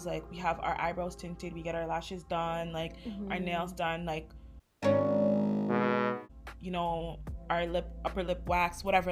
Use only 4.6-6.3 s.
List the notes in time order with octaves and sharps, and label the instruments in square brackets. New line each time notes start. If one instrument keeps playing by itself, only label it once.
[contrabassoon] G#1 [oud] G#2 C#4 [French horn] D5
[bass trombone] B2 [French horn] G#3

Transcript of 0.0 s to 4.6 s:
Like we have our eyebrows tinted, we get our lashes done, like our Mhm. nails done, like